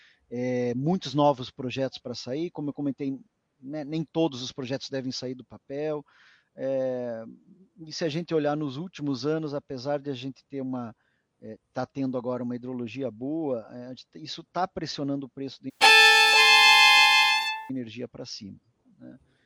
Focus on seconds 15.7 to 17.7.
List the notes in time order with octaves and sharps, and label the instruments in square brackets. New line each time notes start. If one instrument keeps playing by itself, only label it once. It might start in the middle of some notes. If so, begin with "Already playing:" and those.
[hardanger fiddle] A4 G#5 [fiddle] A5
[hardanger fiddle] G#5 C6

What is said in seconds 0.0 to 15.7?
é, muitos novos projetos para sair, como eu comentei, né, nem todos os projetos devem sair do papel. É, e se a gente olhar nos últimos anos, apesar de a gente ter uma está é, tá tendo agora uma hidrologia boa, é, isso está pressionando o preço da